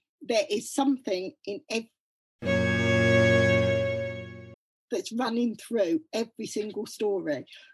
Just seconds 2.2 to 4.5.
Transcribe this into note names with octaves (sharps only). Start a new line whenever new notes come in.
F#2 A#2 C#5